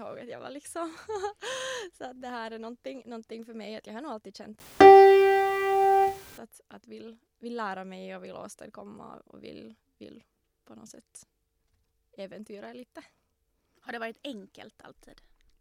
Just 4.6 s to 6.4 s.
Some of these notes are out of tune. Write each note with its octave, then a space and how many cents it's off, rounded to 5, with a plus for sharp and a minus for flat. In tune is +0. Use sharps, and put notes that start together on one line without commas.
G4 -10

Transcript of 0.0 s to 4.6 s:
ihåg att jag var liksom så att det här är någonting, någonting för mig att jag har nog alltid känt